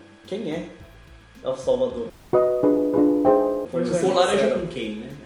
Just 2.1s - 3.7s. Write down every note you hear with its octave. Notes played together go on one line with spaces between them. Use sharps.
F#4 B4 D#5
D4 F4 G#4 B4
D4 F4 G#4 B4
D#4 G#4 C5 E5 G5